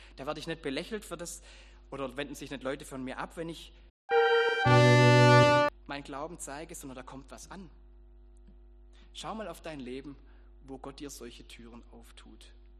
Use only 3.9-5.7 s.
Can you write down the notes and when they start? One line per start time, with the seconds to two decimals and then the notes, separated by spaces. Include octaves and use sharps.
4.11 A#4 G5
4.66 B2 D4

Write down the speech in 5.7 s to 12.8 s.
meinen Glauben zeige, sondern da kommt was an. Schau mal auf dein Leben, wo Gott dir solche Türen auftut,